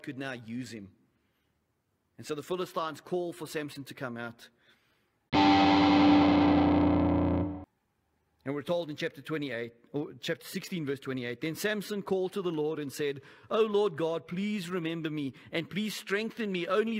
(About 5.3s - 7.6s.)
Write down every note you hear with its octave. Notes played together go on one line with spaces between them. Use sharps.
F2 D4 G4 G5 A5